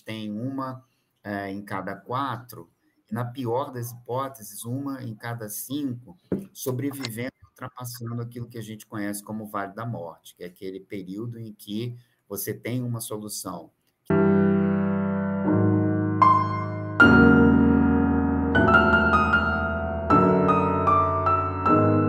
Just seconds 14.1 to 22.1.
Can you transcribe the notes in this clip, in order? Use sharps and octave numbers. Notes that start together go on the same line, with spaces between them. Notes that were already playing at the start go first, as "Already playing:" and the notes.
Already playing: G2 E3 G3
G#2 D#3 F#3
C6
E1 D#2 C#3 F#3 A#3 F6
E1 D2 C3 F3 F#6
E6
F6
F6
D#6
F6
F#1 F#2 D3 E6
D#6
D6
E6
G#2 D#3 G#3 B3 E6